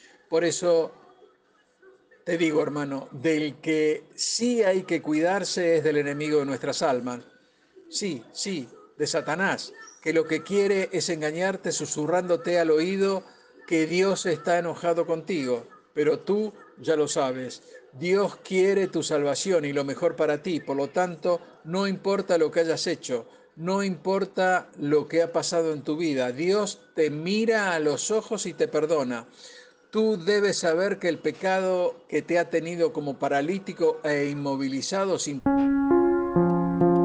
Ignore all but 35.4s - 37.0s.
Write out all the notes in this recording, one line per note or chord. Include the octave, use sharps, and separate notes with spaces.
C#4
F4
F3
F3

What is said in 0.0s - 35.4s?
Por eso te digo, hermano, del que sí hay que cuidarse es del enemigo de nuestras almas. Sí, sí, de Satanás, que lo que quiere es engañarte susurrándote al oído que Dios está enojado contigo, pero tú ya lo sabes. Dios quiere tu salvación y lo mejor para ti, por lo tanto, no importa lo que hayas hecho, no importa lo que ha pasado en tu vida, Dios te mira a los ojos y te perdona. Tú debes saber que el pecado que te ha tenido como paralítico e inmovilizado sin